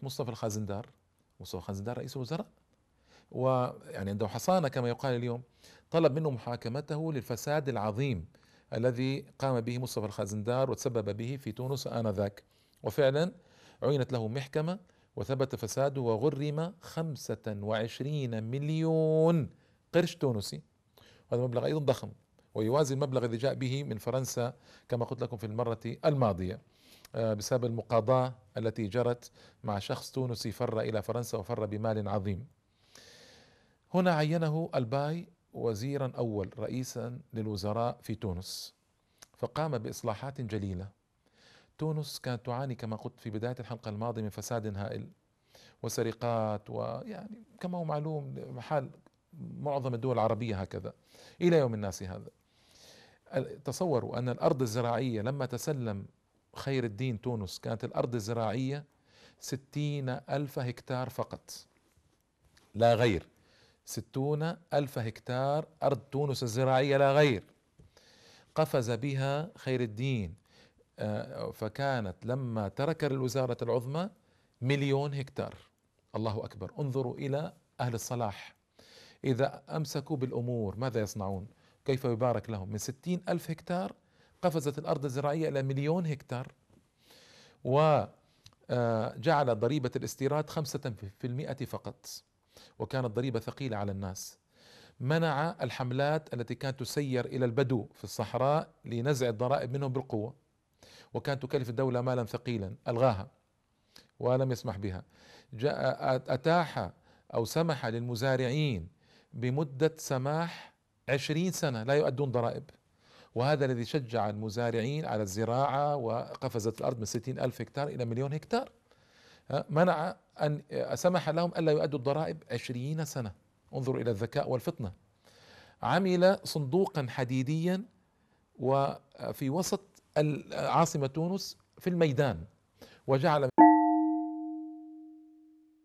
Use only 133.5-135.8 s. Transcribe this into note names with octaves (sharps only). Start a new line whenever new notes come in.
D#4 F5